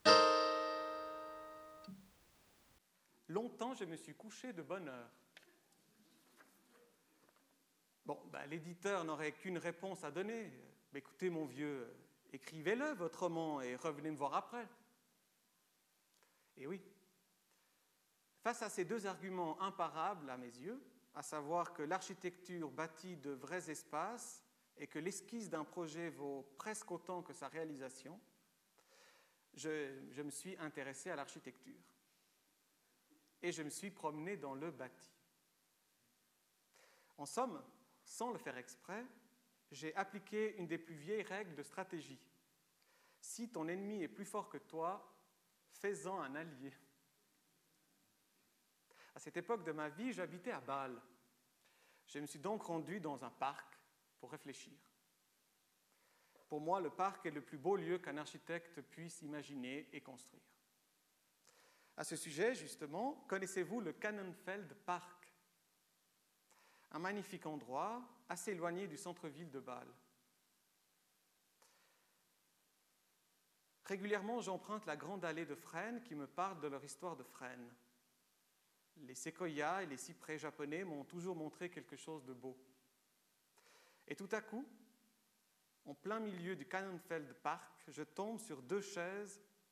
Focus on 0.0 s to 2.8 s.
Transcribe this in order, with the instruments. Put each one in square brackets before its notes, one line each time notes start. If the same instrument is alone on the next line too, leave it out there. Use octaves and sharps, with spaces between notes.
[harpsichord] D#4 A4 A#4 C5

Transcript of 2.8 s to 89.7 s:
Longtemps, je me suis couché de bonne heure. Bon, ben, l'éditeur n'aurait qu'une réponse à donner. écoutez, mon vieux, écrivez-le, votre roman, et revenez me voir après. Et oui. Face à ces deux arguments imparables à mes yeux, à savoir que l'architecture bâtit de vrais espaces et que l'esquisse d'un projet vaut presque autant que sa réalisation, je, me suis intéressé à l'architecture et je me suis promené dans le bâti. En somme, sans le faire exprès, j'ai appliqué une des plus vieilles règles de stratégie. Si ton ennemi est plus fort que toi, fais-en un allié. À cette époque de ma vie, j'habitais à Bâle. Je me suis donc rendu dans un parc pour réfléchir. Pour moi, le parc est le plus beau lieu qu'un architecte puisse imaginer et construire. À ce sujet, justement, connaissez-vous le Cannonfeld Park? Un magnifique endroit assez éloigné du centre-ville de Bâle. Régulièrement, j'emprunte la grande allée de Fresnes qui me parle de leur histoire de Fresnes. Les séquoias et les cyprès japonais m'ont toujours montré quelque chose de beau. Et tout à coup, en plein milieu du Cannonfeld Park, je tombe sur deux chaises